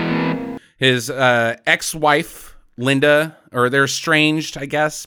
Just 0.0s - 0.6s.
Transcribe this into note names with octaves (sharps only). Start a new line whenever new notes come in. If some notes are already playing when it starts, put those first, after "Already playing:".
Already playing: E3 G#3 B3
A#3 C4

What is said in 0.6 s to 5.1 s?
his uh, ex wife Linda, or they're estranged, I guess.